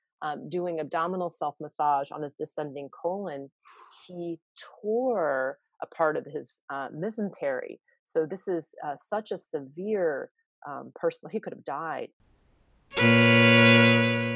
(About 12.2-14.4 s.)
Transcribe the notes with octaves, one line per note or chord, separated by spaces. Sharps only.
A#2 B4 C#5